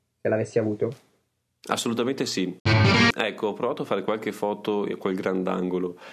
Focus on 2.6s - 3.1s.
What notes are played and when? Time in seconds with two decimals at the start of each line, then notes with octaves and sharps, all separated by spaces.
2.66 A2
2.85 G3
2.94 A#3